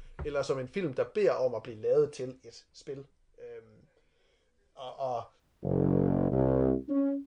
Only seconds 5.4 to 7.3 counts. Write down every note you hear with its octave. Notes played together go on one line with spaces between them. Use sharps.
F#1
C2
C#4